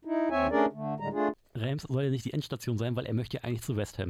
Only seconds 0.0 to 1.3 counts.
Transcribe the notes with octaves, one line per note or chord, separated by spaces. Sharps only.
D#4 E4
D#2 C4 C#5 E5 G#5
A3 C#4 D4 G#4 A#4 D5
D3 A3
A2 D3 G3 G#3 A#5
A3 D4 F4 G#4